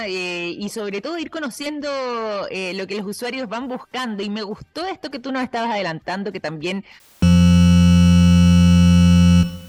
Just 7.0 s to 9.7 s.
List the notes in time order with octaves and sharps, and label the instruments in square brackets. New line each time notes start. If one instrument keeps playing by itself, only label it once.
[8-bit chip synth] F2 F3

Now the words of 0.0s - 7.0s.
Eh, y sobre todo ir conociendo eh, lo que los usuarios van buscando. Y me gustó esto que tú nos estabas adelantando, que también